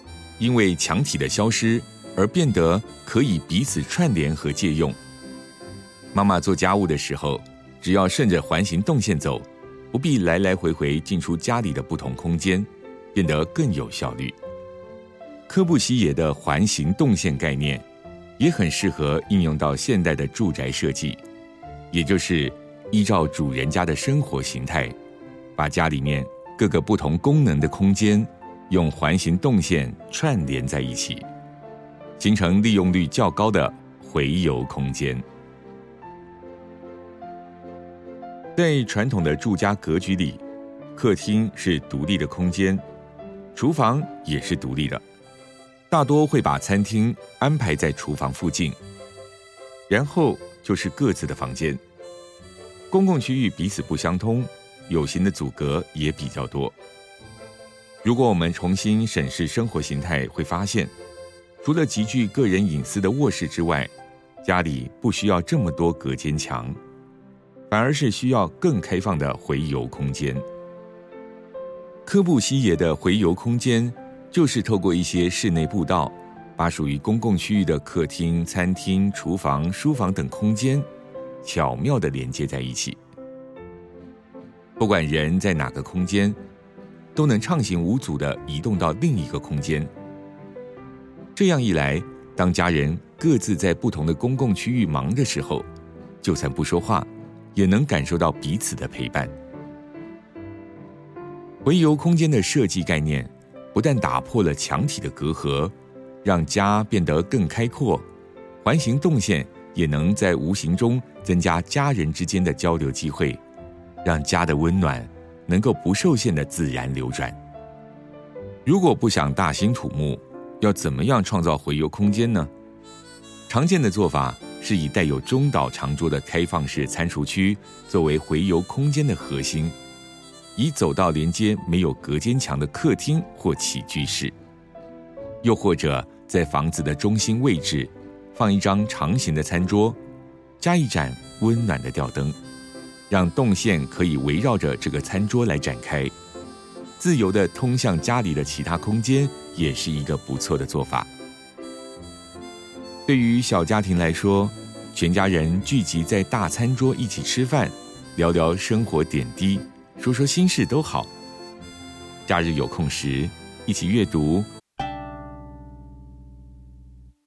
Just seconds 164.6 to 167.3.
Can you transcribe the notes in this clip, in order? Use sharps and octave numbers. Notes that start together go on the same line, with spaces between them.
B1 C#3 G3 D4 E5 G5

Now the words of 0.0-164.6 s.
因为墙体的消失而变得可以彼此串联和借用。妈妈做家务的时候，只要顺着环形动线走，不必来来回回进出家里的不同空间，变得更有效率。科布西耶的环形动线概念也很适合应用到现代的住宅设计，也就是依照主人家的生活形态，把家里面各个不同功能的空间。用环形动线串联在一起，形成利用率较高的回游空间。在传统的住家格局里，客厅是独立的空间，厨房也是独立的，大多会把餐厅安排在厨房附近，然后就是各自的房间。公共区域彼此不相通，有形的阻隔也比较多。如果我们重新审视生活形态，会发现，除了极具个人隐私的卧室之外，家里不需要这么多隔间墙，反而是需要更开放的回游空间。科布西耶的回游空间，就是透过一些室内步道，把属于公共区域的客厅、餐厅、厨房、书房等空间，巧妙的连接在一起。不管人在哪个空间。都能畅行无阻的移动到另一个空间。这样一来，当家人各自在不同的公共区域忙的时候，就算不说话，也能感受到彼此的陪伴。回游空间的设计概念，不但打破了墙体的隔阂，让家变得更开阔，环形动线也能在无形中增加家人之间的交流机会，让家的温暖。能够不受限的自然流转。如果不想大兴土木，要怎么样创造回游空间呢？常见的做法是以带有中岛长桌的开放式餐厨区作为回游空间的核心，以走道连接没有隔间墙的客厅或起居室，又或者在房子的中心位置放一张长形的餐桌，加一盏温暖的吊灯，让动线可以围绕着这个餐桌来展开，自由的通向家里的其他空间，也是一个不错的做法。对于小家庭来说，全家人聚集在大餐桌一起吃饭，聊聊生活点滴，说说心事都好。假日有空时，一起阅读、